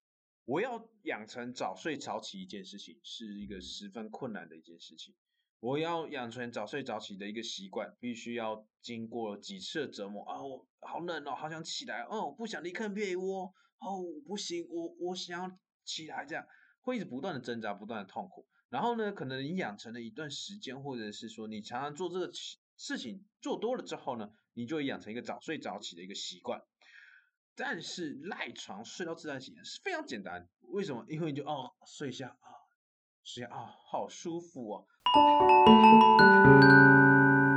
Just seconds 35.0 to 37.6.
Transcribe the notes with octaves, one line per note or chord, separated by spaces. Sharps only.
B5
D4 A5
F#4
A5
A3 B5
A5
A3
B5
G3 F#6
C#3
G6
F#6